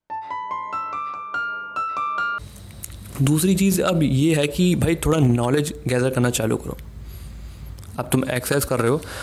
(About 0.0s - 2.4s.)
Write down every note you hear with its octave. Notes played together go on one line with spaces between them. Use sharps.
A5
B5
C6
E6
D6
D6
F6
E6
D6
F6